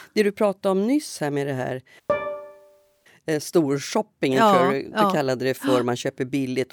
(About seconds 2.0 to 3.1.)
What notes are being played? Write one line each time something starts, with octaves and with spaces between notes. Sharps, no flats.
D5